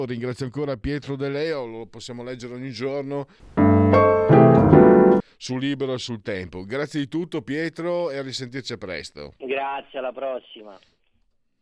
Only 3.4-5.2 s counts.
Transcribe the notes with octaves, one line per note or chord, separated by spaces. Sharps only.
G2 A3
A4 C5 D#5 C#6
C3 E3 A3 C4 G4 G#4
G1 D#2
F#3 G3 A3 B3 D4 F4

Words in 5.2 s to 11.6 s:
su Libero e sul Tempo. Grazie di tutto Pietro e a risentirci presto. Grazie, alla prossima.